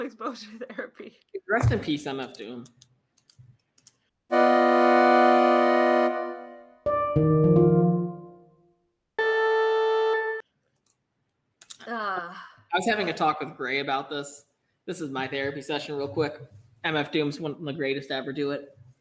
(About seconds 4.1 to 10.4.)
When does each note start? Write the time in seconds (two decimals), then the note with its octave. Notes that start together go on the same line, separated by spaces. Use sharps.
4.32 B3 F4 D5 D#5 F#5
6.86 D5
7.16 D#3
7.44 F3
7.56 F4
9.19 A4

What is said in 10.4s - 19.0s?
Uh, I was having a talk with Gray about this. This is my therapy session, real quick. MF Doom's one of the greatest to ever do it.